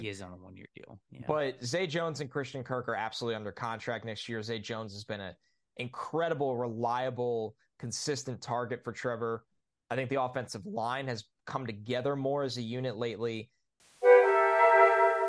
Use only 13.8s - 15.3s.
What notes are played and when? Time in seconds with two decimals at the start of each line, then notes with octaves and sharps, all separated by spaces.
14.02 G4 B4 C#5 F#5
14.22 G4 A4 A#4 E5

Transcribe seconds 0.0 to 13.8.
He is on a one year deal. Yeah. But Zay Jones and Christian Kirk are absolutely under contract next year. Zay Jones has been an incredible, reliable, consistent target for Trevor. I think the offensive line has come together more as a unit lately.